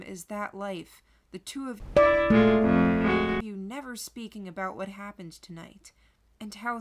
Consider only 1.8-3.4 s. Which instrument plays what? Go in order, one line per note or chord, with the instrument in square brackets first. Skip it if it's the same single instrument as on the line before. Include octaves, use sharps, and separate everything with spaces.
[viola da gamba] E4 [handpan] D5
[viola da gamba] A#2 G#3 F4 [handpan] A3
[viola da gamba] F2
G#3 F#4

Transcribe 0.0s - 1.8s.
is that life, the two of